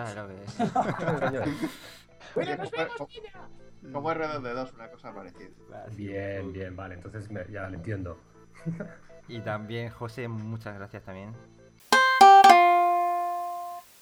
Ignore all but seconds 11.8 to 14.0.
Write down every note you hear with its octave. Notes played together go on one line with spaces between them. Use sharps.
C5
G4
G4
F4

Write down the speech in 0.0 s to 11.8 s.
sabes lo que es. Nos vemos, Como- Peña. Como R2D2, una cosa parecida. Bien, bien, vale, entonces me- ya lo entiendo. Y también, José, muchas gracias también.